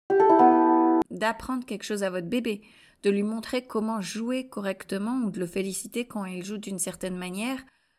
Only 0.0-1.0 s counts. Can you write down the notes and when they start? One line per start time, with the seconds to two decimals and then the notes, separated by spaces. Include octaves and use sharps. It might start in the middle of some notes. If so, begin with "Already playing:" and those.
0.10 G4
0.20 A4
0.29 E4
0.39 B3